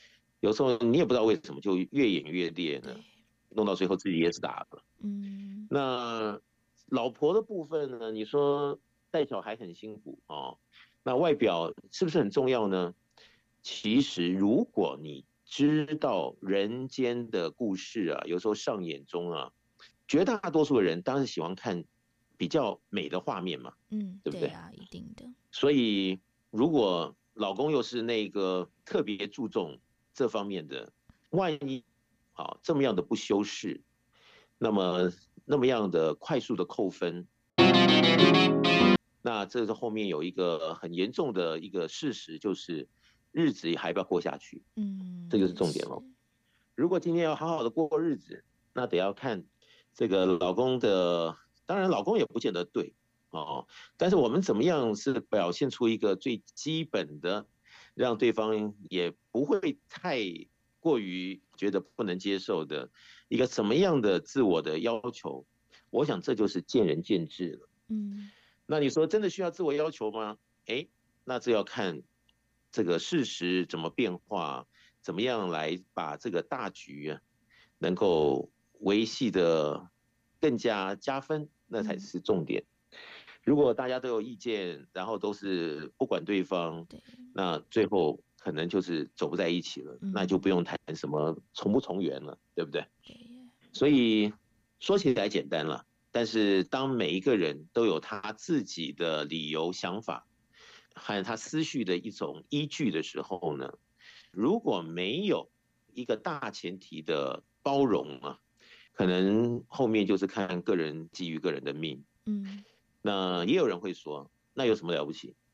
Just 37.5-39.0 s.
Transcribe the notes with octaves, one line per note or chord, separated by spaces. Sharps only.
B2 F#3 G3 C4 F4
F3
D#3
E3
E3 F3 G#3 C#4 F#4
F#3
F3
G3 B3